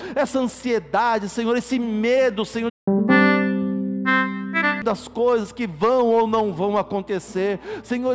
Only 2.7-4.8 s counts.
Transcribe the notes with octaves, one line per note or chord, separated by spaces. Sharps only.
G3
A3
G3 C4 D4
C4
E4
D4